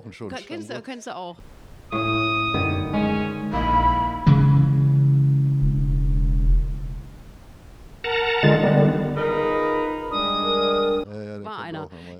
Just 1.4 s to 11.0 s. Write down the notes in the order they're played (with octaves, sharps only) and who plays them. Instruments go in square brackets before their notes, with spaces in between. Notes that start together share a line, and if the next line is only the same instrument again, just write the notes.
[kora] A2 C#4 [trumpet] D#6
[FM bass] F#2 [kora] D3 D#3 B3
[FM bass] G#3 [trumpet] C#4
[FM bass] A#1 [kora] A#3 A#4 D#5 [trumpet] E4 [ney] B5
[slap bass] C#3 E3 G#3
[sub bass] E1
[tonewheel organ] A#4 F#5 A5 A#5
D3 D#3 G#3 F4 A6
D3 D#3 G3 B3
[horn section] D#4 F4 G#4 A#4 B4
[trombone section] G3 G#3 D4 [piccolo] D#6
[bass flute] A#4